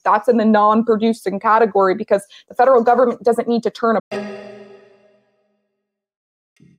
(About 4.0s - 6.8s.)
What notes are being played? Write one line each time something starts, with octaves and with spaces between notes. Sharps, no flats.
G#3 G4 B4 D5 D#5 G#5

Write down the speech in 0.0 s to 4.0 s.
That's in the non producing category because the federal government doesn't need to turn a